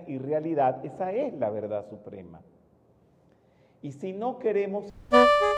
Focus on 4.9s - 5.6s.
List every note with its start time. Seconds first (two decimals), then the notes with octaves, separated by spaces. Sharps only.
5.13 B3 D5
5.41 G#4